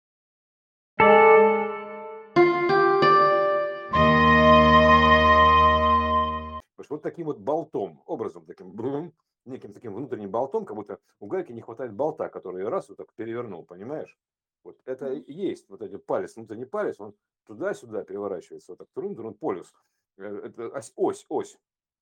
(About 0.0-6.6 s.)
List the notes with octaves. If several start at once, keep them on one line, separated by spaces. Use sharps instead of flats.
G#3 A4 D5
F4
G4
D5
D#2 D#5 C6